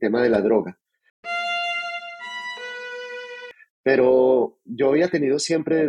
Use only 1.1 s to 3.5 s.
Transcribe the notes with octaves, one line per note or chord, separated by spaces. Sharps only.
F5
B5
B4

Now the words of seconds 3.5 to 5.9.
Pero yo había tenido siempre,